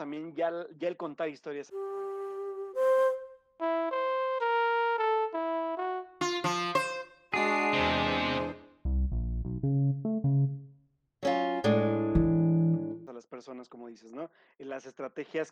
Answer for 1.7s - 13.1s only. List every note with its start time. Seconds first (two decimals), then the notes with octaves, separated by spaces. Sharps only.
1.72 G4
2.75 C5
3.61 E4
3.91 C5
4.40 A#4
4.98 A4
5.33 E4
5.77 F#4
6.21 F4
6.44 F3
6.75 C5
7.34 G#3 D4 F#4 G#4 C7
7.73 E2 C3 C5
8.85 C2
9.12 A#1
9.45 B1
9.63 C#3
10.05 A3
10.24 C#3
11.23 F#3 C#4 F4
11.64 A2 G#3 D4
12.15 E3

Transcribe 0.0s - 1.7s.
también ya, ya el contar historias